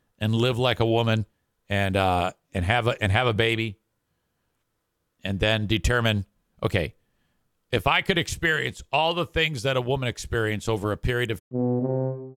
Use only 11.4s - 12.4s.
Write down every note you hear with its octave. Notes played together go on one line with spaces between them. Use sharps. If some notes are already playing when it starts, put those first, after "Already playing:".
B2
C3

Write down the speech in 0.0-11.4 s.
and live like a woman and uh and have a and have a baby and then determine, okay, if I could experience all the things that a woman experience over a period of